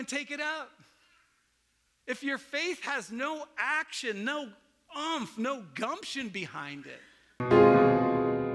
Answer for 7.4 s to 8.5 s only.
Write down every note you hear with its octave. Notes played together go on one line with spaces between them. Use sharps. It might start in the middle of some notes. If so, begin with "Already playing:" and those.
Already playing: B2
G#3 C4 F4 G#4
B2